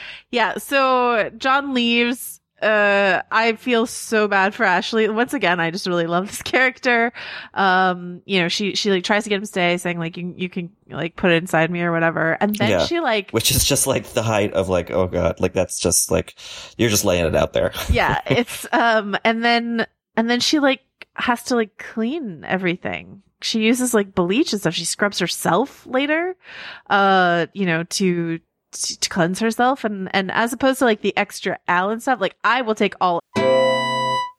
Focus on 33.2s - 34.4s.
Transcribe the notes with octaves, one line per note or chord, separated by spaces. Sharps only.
C3 A#3 E4 B5